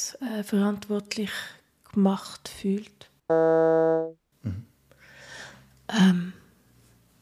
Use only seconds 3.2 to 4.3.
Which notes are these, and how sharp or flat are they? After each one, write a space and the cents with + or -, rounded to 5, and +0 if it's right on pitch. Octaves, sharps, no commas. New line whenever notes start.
E3 -30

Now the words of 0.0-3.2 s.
äh, verantwortlich gemacht fühlt.